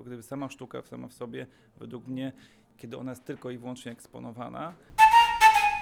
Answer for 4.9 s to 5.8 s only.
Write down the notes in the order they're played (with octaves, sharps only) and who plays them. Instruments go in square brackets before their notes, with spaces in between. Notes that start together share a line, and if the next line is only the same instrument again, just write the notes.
[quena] A5
A#5
A5
G#5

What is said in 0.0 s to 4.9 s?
gdyby sama sztuka sama w sobie, według mnie, kiedy ona jest tylko i wyłącznie eksponowana,